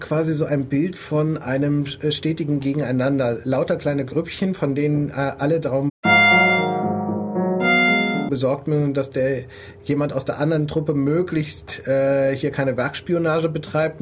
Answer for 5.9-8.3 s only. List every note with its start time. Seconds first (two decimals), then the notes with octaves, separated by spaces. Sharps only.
6.04 G#2 F5
6.31 F#3
6.57 D#3
6.83 G#2
7.08 G#2
7.35 F#3
7.61 B3 F5
7.88 G#3
8.14 D3